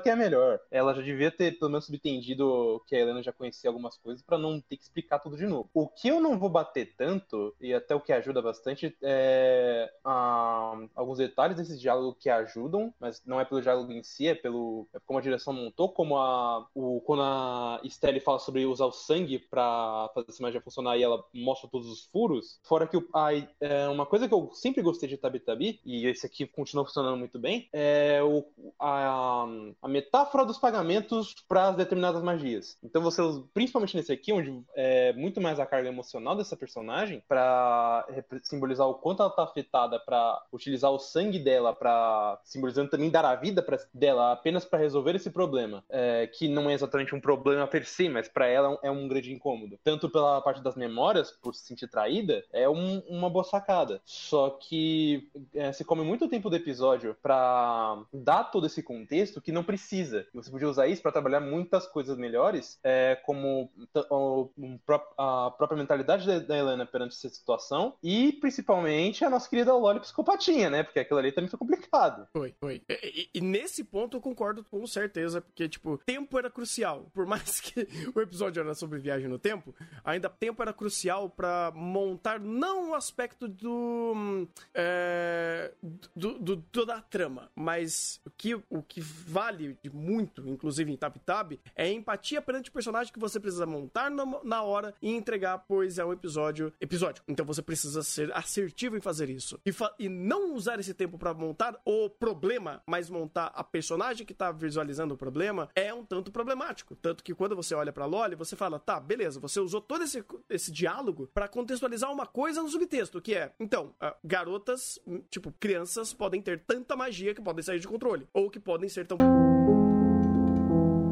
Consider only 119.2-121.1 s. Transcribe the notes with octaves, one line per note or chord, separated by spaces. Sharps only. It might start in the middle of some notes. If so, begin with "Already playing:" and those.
Already playing: F2 C4
E3
G#3
F2
F2
E3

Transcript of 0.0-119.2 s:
que é melhor. Ela já devia ter pelo menos subentendido que a Helena já conhecia algumas coisas pra não ter que explicar tudo de novo. O que eu não vou bater tanto, e até o que ajuda bastante, é ah, alguns detalhes desse diálogo que ajudam, mas não é pelo diálogo em si, é pelo é como a direção montou, como a o quando a Stelle fala sobre usar o sangue pra fazer essa magia funcionar e ela mostra todos os furos. Fora que o, a, é, uma coisa que eu sempre gostei de Tabi Tabi, e esse aqui continua funcionando muito bem, é o, a, a metáfora dos pagamentos para determinadas magias. Então você, usa- principalmente nesse aqui, onde é muito mais a carga emocional dessa personagem para simbolizar o quanto ela tá afetada, para utilizar o sangue dela, para simbolizando também dar a vida pra, dela apenas para resolver esse problema, é, que não é exatamente um problema per se, mas para ela é um grande incômodo. Tanto pela parte das memórias, por se sentir traída, é um, uma boa sacada. Só que é, se come muito tempo do episódio para dar todo esse contexto que não precisa. Você podia usar isso para trabalhar muitas coisas melhores, é, como um, a própria mentalidade da Helena perante essa situação e principalmente a nossa querida Loli psicopatinha, né? Porque aquilo ali também foi complicado. Foi, foi. E, e, e, nesse ponto eu concordo com certeza, porque, tipo, tempo era crucial. Por mais que o episódio era sobre viagem no tempo, ainda tempo era crucial para montar não o aspecto do, é, do, do, toda a trama, mas o que, o que vale muito, inclusive em Tab Tab, é empatia perante o personagem que você precisa montar na, hora e entregar, pois é um episódio episódio. Então você precisa ser assertivo em fazer isso. E, fa e não usar esse tempo para montar o problema, mas montar a personagem que tá visualizando o problema é um tanto problemático. Tanto que quando você olha pra Loli, você fala, tá, beleza, você usou todo esse, esse diálogo para contextualizar uma coisa no subtexto, que é, então, uh, garotas, hum, tipo, crianças podem ter tanta magia que podem sair de controle, ou que podem ser tão